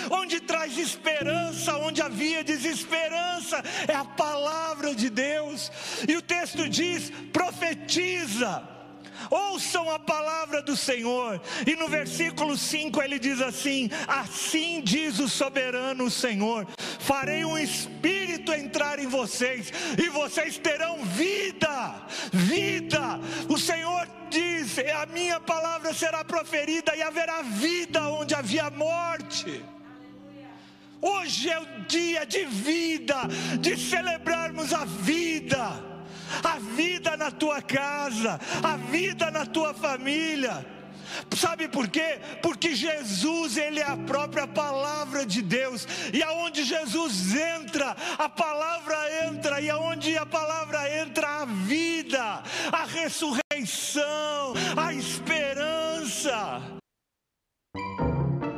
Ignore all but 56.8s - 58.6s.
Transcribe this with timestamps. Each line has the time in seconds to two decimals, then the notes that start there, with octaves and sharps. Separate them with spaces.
57.75 G2 B5 C6 D7
57.98 D2 A#2 C#3 E3 B3 A#4
58.16 C#3 F3
58.41 A#3 D4 E5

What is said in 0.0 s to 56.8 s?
onde traz esperança onde havia desesperança. É a palavra de Deus. E o texto diz: profetiza ouçam a palavra do Senhor. E no versículo 5 ele diz assim: Assim diz o soberano Senhor: Farei um espírito entrar em vocês, e vocês terão vida, vida. O Senhor diz: A minha palavra será proferida, e haverá vida onde havia morte. Hoje é o dia de vida, de celebrarmos a vida a vida na tua casa, a vida na tua família. Sabe por quê? Porque Jesus, ele é a própria palavra de Deus. E aonde Jesus entra, a palavra entra, e aonde a palavra entra, a vida, a ressurreição, a esperança.